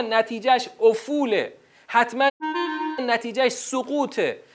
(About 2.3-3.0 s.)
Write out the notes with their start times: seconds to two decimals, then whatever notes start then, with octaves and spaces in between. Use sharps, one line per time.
2.42 D#4
2.54 F4
2.66 D#4
2.79 D#4